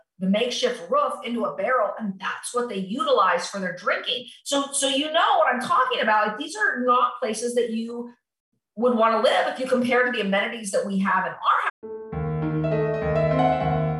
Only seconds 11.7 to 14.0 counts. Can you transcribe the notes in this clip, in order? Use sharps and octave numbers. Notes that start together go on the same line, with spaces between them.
A3
D#2
D#3
E5
A3 D#5
D#5
D#2
E5
C4
F#5
E5
D#2 F#5